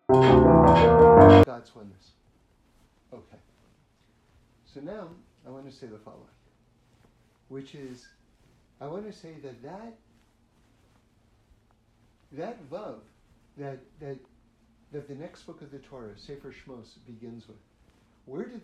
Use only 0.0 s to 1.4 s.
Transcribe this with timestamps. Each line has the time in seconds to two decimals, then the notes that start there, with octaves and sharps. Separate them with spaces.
0.09 C3
0.28 D2
0.45 E3
0.63 E2
0.81 A#3
0.99 A#3
1.17 G1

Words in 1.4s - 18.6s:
God's oneness. Okay. So now I want to say the following, which is I want to say that that that vav that that that the next book of the Torah, Sefer Shmos, begins with. Where did